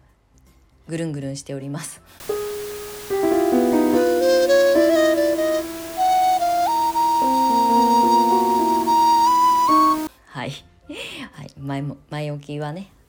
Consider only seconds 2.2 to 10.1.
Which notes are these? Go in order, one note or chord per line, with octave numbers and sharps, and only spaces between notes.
G#4
G4
E4
F4
B3
D#4
F4 B4
C5
C#5
E4 D5
E5
D#5
D5
D#5
F#5
F5
A#5
A#5
C4
A#3
A#3
B3
F4
F#4
E4
A#5
B5
D#4 C#6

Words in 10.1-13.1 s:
はい、はい、前も前置きはね